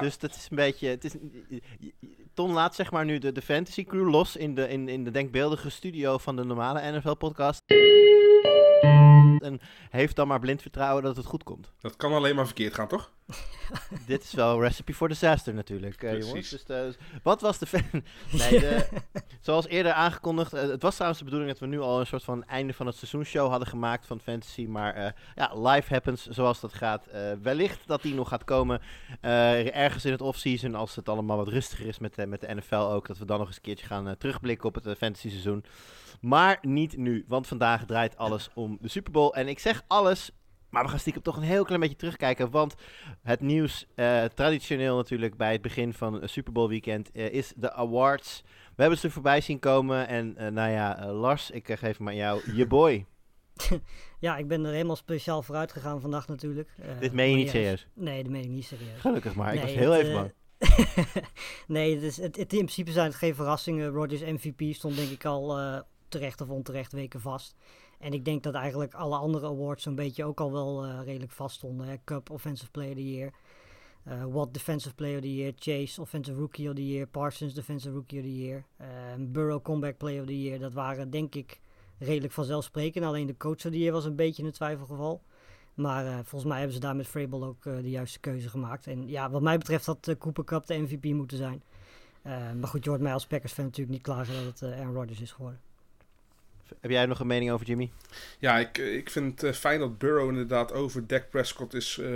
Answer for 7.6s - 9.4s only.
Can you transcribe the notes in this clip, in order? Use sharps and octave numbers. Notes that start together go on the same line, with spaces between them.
G#4
D5
D3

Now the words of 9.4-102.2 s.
En heeft dan maar blind vertrouwen dat het goed komt. dat kan alleen maar verkeerd gaan, toch? Dit is wel recipe for disaster natuurlijk, Precies. jongens. Dus, eh, wat was de fan... Nee, de, zoals eerder aangekondigd, eh, het was trouwens de bedoeling dat we nu al een soort van einde van het seizoenshow hadden gemaakt van Fantasy. Maar ja, live happens zoals dat gaat. Wellicht dat die nog gaat komen ergens in het offseason als het allemaal wat rustiger is met, de met de NFL ook. Dat we dan nog eens een keertje gaan terugblikken op het fantasy seizoen. Maar niet nu, want vandaag draait alles om de Super Bowl. En ik zeg alles, maar we gaan stiekem toch een heel klein beetje terugkijken. Want het nieuws, eh, traditioneel natuurlijk bij het begin van een Super Bowl weekend, eh, is de awards. We hebben ze er voorbij zien komen. En eh, nou ja, Lars, ik geef hem aan jou, je boy. Ja, ik ben er helemaal speciaal vooruit gegaan vandaag natuurlijk. Dit meen je niet serieus? Nee, dat meen ik niet serieus. Gelukkig maar, ik Nee, was heel het, even bang. nee, het is, het, het- in principe zijn het geen verrassingen. Rodgers MVP stond denk ik al terecht of onterecht weken vast. En ik denk dat eigenlijk alle andere awards zo'n beetje ook al wel eh, redelijk vast stonden. Hè. Cup Offensive Player of the Year. eh Watt Defensive Player of the Year. Chase Offensive Rookie of the Year. Parsons Defensive Rookie of the Year. eh, Burrow Comeback Player of the Year. Dat waren denk ik redelijk vanzelfsprekend. Alleen de Coach of the Year was een beetje een twijfelgeval. Maar eh, volgens mij hebben ze daar met Vrabel ook de juiste keuze gemaakt. En ja, wat mij betreft had Cooper Cup de MVP moeten zijn. Eh, maar goed, je hoort mij als Packers fan natuurlijk niet klagen dat het Aaron Rodgers is geworden. Heb jij nog een mening over Jimmy? Ja, ik, ik vind het eh, fijn dat Burrow inderdaad over Dak Prescott is eh,